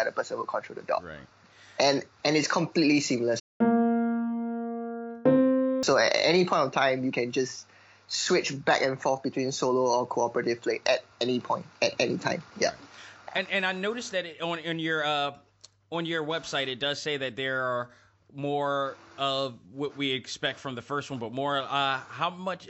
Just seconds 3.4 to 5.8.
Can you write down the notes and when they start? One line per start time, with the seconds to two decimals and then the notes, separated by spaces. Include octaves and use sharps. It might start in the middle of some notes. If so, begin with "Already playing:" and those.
3.60 A#3
5.25 C4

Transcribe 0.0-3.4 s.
other person will control the dog Right. and and it's completely seamless.